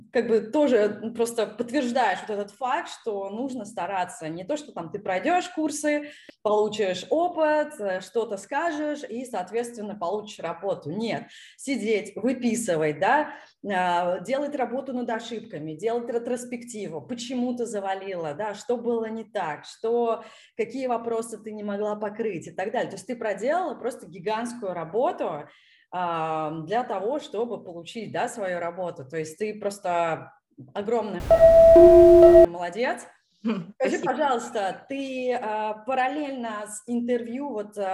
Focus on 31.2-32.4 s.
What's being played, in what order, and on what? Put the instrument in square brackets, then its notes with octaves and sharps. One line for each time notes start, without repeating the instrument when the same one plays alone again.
[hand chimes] E5
F4
E5